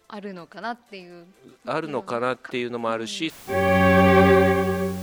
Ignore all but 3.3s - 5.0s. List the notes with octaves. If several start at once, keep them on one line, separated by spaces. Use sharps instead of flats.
F#2 G4 C#5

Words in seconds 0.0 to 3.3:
あるのかなっていう。あるのかなっていうのもあるし、うん。